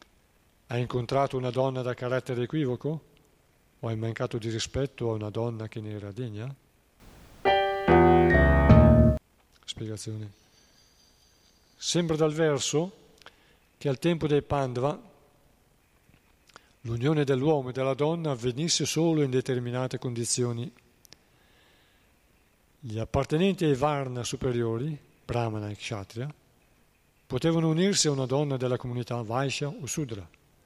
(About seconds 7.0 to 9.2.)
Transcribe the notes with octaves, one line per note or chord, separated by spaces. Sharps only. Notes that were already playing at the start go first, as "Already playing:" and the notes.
G4 D5 G5
E2 F4 G4 F#5
C#2 E5 A#6
D#2 A#2 A3 D#5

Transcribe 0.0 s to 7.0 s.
Hai incontrato una donna da carattere equivoco? O hai mancato di rispetto a una donna che ne era degna?